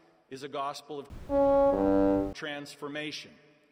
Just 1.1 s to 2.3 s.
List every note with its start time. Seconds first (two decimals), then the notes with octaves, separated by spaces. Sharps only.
1.30 C#4
1.72 G2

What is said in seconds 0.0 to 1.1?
is a gospel of